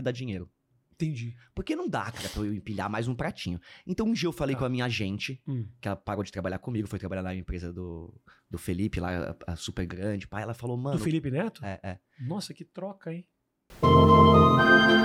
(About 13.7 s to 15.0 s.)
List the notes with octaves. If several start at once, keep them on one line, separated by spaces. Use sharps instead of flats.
F2 C3 D#3 A3 C6
C6
D#6
A3 C4 F4 G6
G6